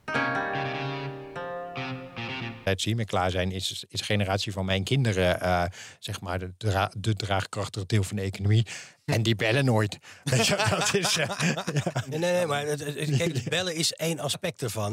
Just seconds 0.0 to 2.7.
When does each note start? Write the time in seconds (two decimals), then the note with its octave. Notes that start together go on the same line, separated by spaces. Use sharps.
0.08 D#4
0.14 C3 A#3 C#4
0.35 G3
0.55 C#3
0.65 C3
0.74 C#3
1.36 F3
1.77 C3
2.18 A#2
2.29 C3
2.42 A#2